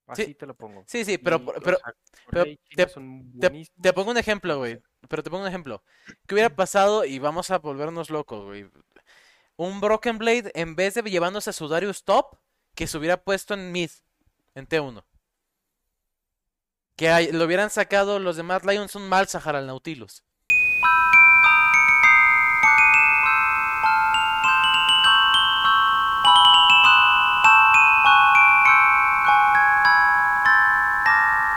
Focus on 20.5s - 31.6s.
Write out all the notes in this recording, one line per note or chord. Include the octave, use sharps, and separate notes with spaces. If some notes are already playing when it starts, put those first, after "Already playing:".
Already playing: D#7
B5 E6 G6
D7
A#5 D#6 G6
C#7
C#7
A#5 D#6 G6 C7
A5 D6 F#6 C#7
D#7
E7
C6 E6 G6
A5 C6 F6
F7
C6 D#6 G6 E7
F#7
F7
F#7
A#5 C#6 E6 G6 F#7
G7
C#6 E6 G6
G#5 B5 E6 F#7
G7
F#7
F7
E7
C6 D#6 F#6 E7
A5 C#6 E6 G6 E7
D#7
G#5 C#6 F#6
D7
C6 E6 G6 C#7
G#5 C#6 F#6
G#6
B5 E6 G6 G#6
C6 E6 G6 A6
A5 D6 F6 A#6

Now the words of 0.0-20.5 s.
Sí. Así te lo pongo. Sí, sí, pero, Y, pero, te- te, pongo un ejemplo, güey. Pero te pongo un ejemplo. ¿Qué hubiera pasado? Y vamos a volvernos locos, güey. Un Broken Blade, en vez de llevándose a su Darius top, que se hubiera puesto en mid, en T1. Que hay- lo hubieran sacado los de Mad Lions un mal Sahara al Nautilus.